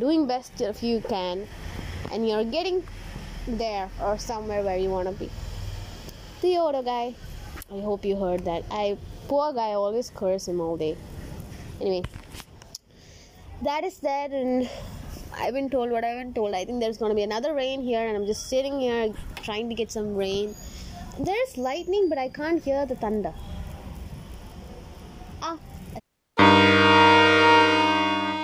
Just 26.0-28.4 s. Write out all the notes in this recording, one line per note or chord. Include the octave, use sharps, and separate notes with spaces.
G2 D#4 A#4